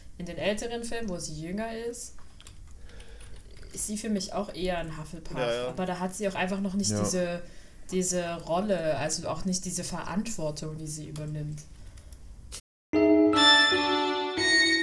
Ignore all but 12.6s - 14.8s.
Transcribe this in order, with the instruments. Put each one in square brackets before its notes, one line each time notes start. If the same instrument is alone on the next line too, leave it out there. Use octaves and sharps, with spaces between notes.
[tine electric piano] D#4 G#4 E5
[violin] D4 A6 [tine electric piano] E6
[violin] D4 [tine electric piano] F#4
[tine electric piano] E4 [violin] A#6 C#7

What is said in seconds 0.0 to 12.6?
in den älteren Filmen, wo sie jünger ist, ist sie für mich auch eher ein Hufflepuff. Ja, ja. Aber da hat sie auch einfach noch nicht Ja. diese, diese Rolle, also auch nicht diese Verantwortung, die sie übernimmt.